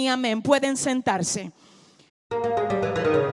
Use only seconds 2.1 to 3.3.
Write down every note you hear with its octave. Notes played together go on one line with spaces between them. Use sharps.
A#3
A#3
G#3
G3
E3
E3
D#3
C#3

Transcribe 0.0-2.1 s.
y amén. Pueden sentarse.